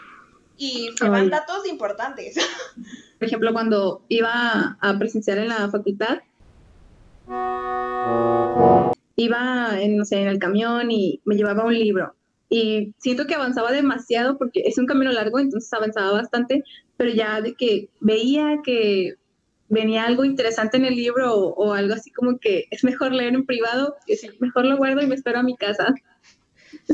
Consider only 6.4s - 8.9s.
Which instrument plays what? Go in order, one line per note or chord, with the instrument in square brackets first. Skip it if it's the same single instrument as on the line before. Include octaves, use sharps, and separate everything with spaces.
[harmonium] B3 F#4
[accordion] A#2
[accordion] F#2 A#2 B3 [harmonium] C#3 E3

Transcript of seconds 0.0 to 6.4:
Y se van Ay. datos importantes. Por ejemplo, cuando iba a presenciar en la facultad,